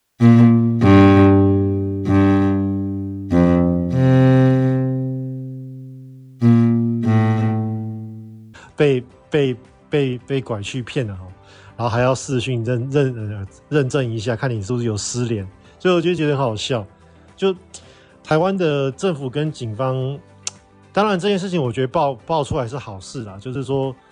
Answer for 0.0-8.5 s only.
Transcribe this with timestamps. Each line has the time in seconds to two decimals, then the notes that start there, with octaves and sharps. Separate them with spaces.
0.21 A#2
0.83 G2
2.07 G2
3.32 F2
3.94 C3
6.42 A#2
7.05 A2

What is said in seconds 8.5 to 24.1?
被被被被拐去骗的哈，然后还要视讯认认呃认证一下，看你是不是有失联，所以我就觉得很好笑，就台湾的政府跟警方。当然，这件事情我觉得爆爆出来是好事啦，就是说